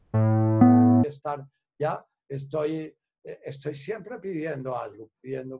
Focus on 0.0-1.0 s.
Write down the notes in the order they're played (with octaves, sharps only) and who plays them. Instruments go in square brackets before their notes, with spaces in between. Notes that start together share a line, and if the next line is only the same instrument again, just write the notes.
[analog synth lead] A2
[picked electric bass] B3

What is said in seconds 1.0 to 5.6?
a estar, ya, estoy, estoy siempre pidiendo algo, pidiendo,